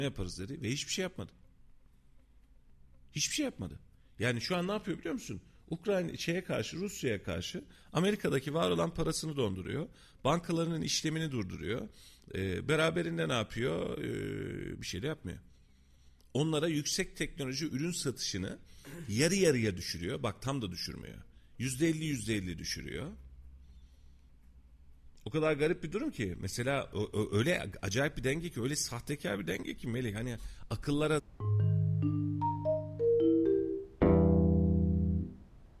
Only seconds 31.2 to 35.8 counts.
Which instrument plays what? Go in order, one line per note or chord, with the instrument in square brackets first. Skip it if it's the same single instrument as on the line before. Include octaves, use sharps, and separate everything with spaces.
[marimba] G#2
D#3
D4
A#5
D#5
A#4
E4
G4
[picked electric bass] E2 G2